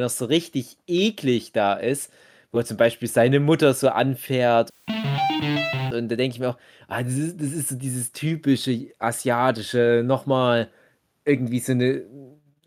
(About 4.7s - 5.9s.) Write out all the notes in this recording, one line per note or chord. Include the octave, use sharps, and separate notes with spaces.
A3
C#3
G5
D#4
D3
E5
C3